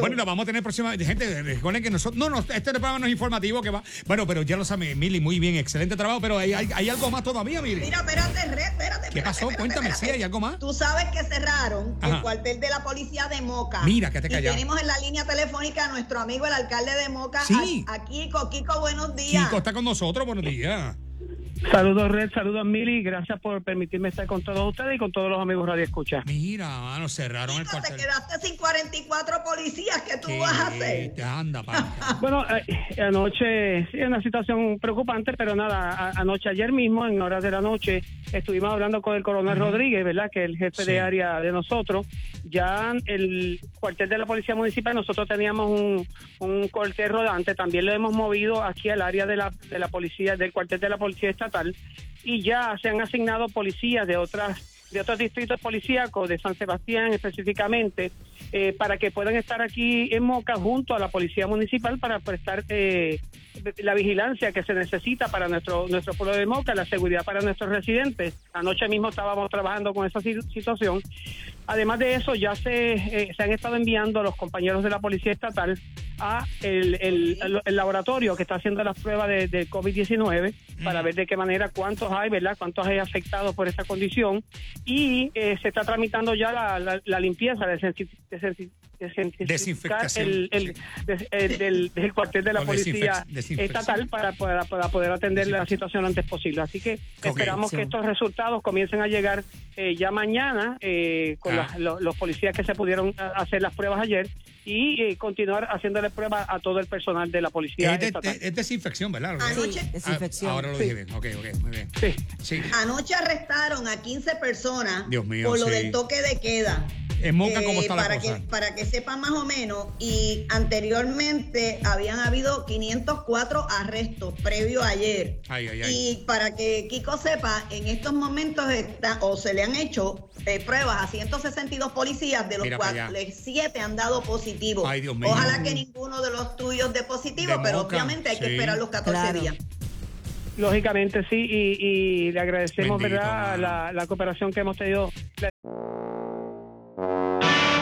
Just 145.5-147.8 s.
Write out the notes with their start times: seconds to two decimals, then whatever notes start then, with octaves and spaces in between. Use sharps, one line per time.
145.64 A#1
146.98 F#2
147.43 E3 D4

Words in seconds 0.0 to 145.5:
Bueno, y la vamos a tener próxima. Gente, recuerden que nosotros. No, no, este programa no es informativo que va. Bueno, pero ya lo sabe, Mili, muy bien, excelente trabajo. Pero hay, hay, hay algo más todavía, Mili. Mira, espérate, Red, espérate. ¿Qué pasó? espérate, Cuéntame, espérate. ¿sí hay algo más? Tú sabes que cerraron Ajá. el cuartel de la policía de Moca. Mira, quédate Y callado. tenemos en la línea telefónica a nuestro amigo el alcalde de Moca. Sí. a- Aquí, Coquico, buenos días. Kiko está con nosotros, buenos días. Saludos Red, saludos Mili, gracias por permitirme estar con todos ustedes y con todos los amigos Radio Escucha. Mira, mano, cerraron el Kiko, te cuartel. quedaste sin 44 policías. ¿Qué tú ¿Qué vas a hacer? te anda? Bueno, eh, anoche sí, una situación preocupante, pero nada, a- anoche, ayer mismo, en horas de la noche, estuvimos hablando con el coronel Rodríguez, ¿verdad? Que es el jefe Sí. de área de nosotros. Ya el cuartel de la Policía Municipal, nosotros teníamos un, un cuartel rodante, también lo hemos movido aquí al área de la, de la policía, del cuartel de la Policía Estatal, y ya se han asignado policías de otras de otros distritos policíacos, de San Sebastián específicamente, eh, para que puedan estar aquí en Moca junto a la Policía Municipal para prestar eh, la vigilancia que se necesita para nuestro nuestro pueblo de Moca, la seguridad para nuestros residentes. Anoche mismo estábamos trabajando con esa si- situación. Además de eso, ya se, eh, se han estado enviando los compañeros de la Policía Estatal a el, el- laboratorio que está haciendo las pruebas de, de COVID-19 para ver de qué manera cuántos hay, ¿verdad? Cuántos hay afectados por esa condición. Y eh, se está tramitando ya la, la- la limpieza, desensi- desinfectar el, el- el- del, del cuartel de la policía estatal para, para, para poder atender la situación lo antes posible. Así que esperamos que estos resultados comiencen a llegar eh, ya mañana eh, con Ah. las- lo- los policías que se pudieron a- hacer las pruebas ayer y eh, continuar haciéndole pruebas a todo el personal de la policía Es, de- estatal. es desinfección, ¿verdad? Anoche- desinfección. Ah, ahora lo dije bien. Ok, ok, muy bien. Sí. Sí. Anoche arrestaron a 15 personas Dios mío, por lo sí. del toque de queda. En Moca, ¿cómo está la para cosa? Que, para que sepan más o menos, y anteriormente habían habido 504 arrestos previo a ayer. Ay, ay, ay. Y para que Kiko sepa, en estos momentos está, o se le han hecho eh, pruebas a 162 policías, de los Mira cuales 7 han dado positivo. Ay, Dios mío. Ojalá que ninguno de los tuyos dé positivo, De pero Moca, obviamente hay que esperar los 14 Claro. días. Lógicamente sí, y, y le agradecemos Bendito, verdad la, la cooperación que hemos tenido, la